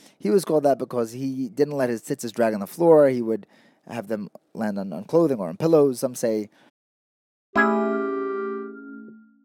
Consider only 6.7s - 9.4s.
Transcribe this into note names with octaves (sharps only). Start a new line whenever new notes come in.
A3 C#4 E4 G4 G#4 F6